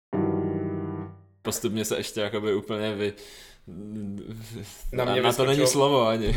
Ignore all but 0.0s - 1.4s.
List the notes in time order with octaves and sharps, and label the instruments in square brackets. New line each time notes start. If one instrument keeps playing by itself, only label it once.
[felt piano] G2 D#3 E3 F#3